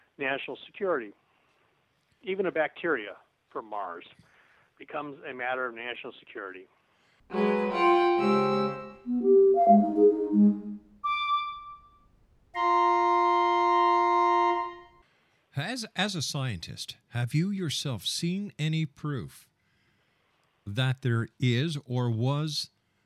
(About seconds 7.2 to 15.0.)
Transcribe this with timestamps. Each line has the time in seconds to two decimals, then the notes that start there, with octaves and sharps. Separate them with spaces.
7.31 F#3 G#3 B4
7.72 F4 F#5 G5
8.17 C#3 G#3 C#4 G4 C5 E6
9.06 B3
9.23 G4
9.55 F5
9.68 G#3
9.82 D#4
9.96 G#4
10.10 D#4
10.32 G#3
11.04 D6
12.55 F4 A#5 C6